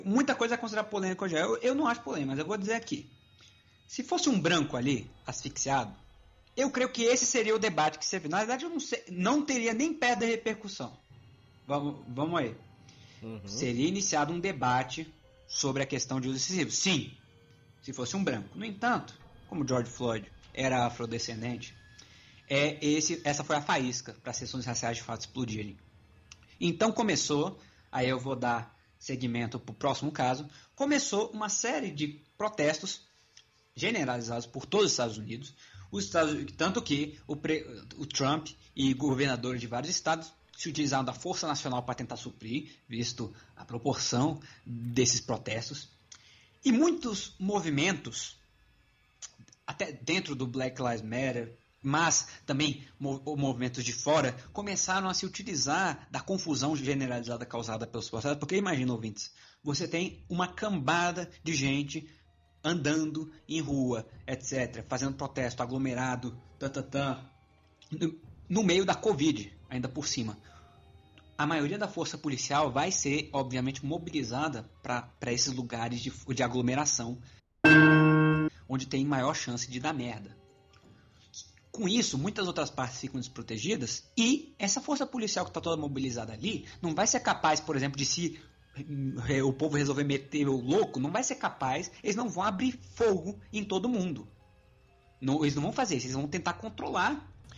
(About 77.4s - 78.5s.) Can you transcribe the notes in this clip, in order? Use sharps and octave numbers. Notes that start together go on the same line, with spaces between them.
D#3 G6 E7